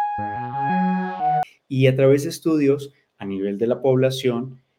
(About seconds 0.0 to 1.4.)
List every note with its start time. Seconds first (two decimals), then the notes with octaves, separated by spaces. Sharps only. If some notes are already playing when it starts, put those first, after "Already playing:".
Already playing: G#5
0.18 G#2
0.36 B2
0.52 C#3 G#5
0.70 F#3
1.20 D#3 F#5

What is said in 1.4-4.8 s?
y a través de estudios a nivel de la población